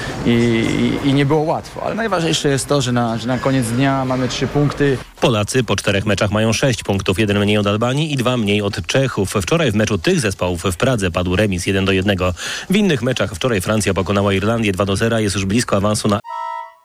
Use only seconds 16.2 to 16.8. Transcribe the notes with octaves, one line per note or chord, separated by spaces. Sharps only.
E5 A#5 B5 C#6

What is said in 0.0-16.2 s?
i, i, i nie było łatwo. Ale najważniejsze jest to, że na, że na koniec dnia mamy trzy punkty. Polacy po czterech meczach mają sześć punktów, jeden mniej od Albanii i dwa mniej od Czechów. Wczoraj w meczu tych zespołów w Pradze padł remis 1 do 1. W innych meczach wczoraj Francja pokonała Irlandię 2 do 0, jest już blisko awansu na